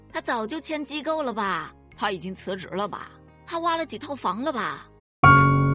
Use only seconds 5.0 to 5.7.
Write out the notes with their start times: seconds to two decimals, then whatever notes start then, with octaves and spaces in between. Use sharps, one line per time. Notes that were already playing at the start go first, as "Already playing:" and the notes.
5.23 F#1 C#6 F6